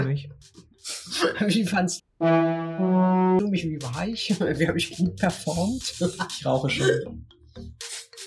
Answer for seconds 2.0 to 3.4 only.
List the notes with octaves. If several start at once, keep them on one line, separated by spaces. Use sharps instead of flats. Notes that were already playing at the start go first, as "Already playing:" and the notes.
E3
F#3